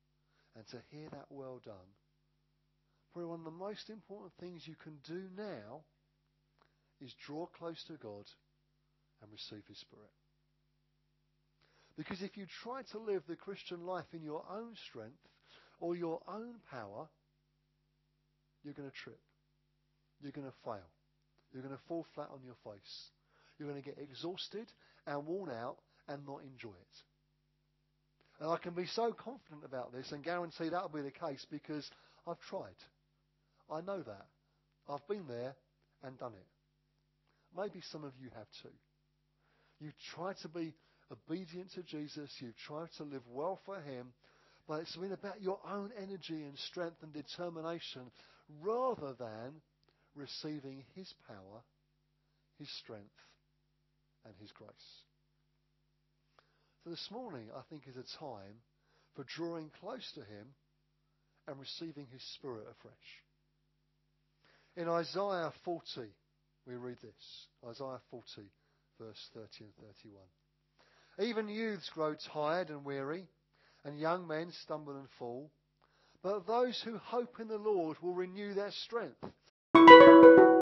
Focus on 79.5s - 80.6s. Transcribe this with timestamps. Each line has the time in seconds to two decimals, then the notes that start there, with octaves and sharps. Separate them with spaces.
79.75 E4 C#6
79.88 B4 B5
80.00 C#5 C#6
80.07 E4
80.23 B4
80.38 F#4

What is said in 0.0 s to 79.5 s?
and to hear that well done, probably one of the most important things you can do now is draw close to God and receive His Spirit. Because if you try to live the Christian life in your own strength or your own power, you're going to trip. You're going to fail. You're going to fall flat on your face. You're going to get exhausted and worn out and not enjoy it. And I can be so confident about this and guarantee that'll be the case because I've tried. I know that. I've been there and done it. Maybe some of you have too. You've tried to be obedient to Jesus. You've tried to live well for Him. But it's been about your own energy and strength and determination rather than receiving His power, His strength, and His grace. So this morning, I think, is a time for drawing close to Him and receiving His Spirit afresh. In Isaiah 40, we read this Isaiah 40, verse 30 and 31. Even youths grow tired and weary, and young men stumble and fall. But those who hope in the Lord will renew their strength.